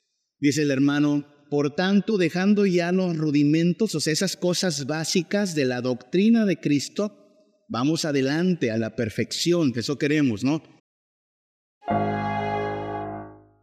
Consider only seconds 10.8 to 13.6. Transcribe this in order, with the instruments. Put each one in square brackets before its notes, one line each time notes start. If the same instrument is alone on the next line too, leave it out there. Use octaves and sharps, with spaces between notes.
[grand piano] G#1 F5 [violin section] G#4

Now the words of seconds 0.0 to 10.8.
dice el hermano, por tanto, dejando ya los rudimentos, o sea, esas cosas básicas de la doctrina de Cristo, vamos adelante a la perfección, que eso queremos, ¿no?